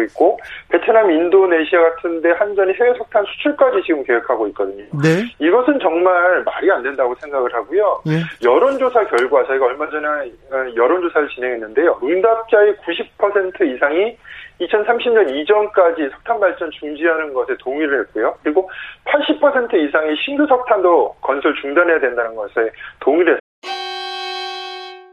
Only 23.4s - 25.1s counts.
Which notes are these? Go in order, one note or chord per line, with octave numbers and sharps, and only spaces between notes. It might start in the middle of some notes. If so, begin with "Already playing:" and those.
F#4 G5